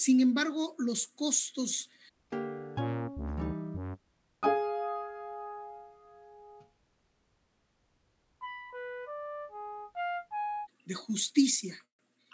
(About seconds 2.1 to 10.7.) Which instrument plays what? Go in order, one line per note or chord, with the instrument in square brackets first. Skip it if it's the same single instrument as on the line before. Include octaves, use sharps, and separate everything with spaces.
[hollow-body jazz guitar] D3 A#3 G4
[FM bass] A#2 [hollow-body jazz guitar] C#4 G#5
[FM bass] D2
[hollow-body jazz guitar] E3 G3 D#4
[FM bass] F#2
[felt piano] G#4 F5 G#5 D#6
[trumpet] B5
B4
D5
G#4
F5
G#5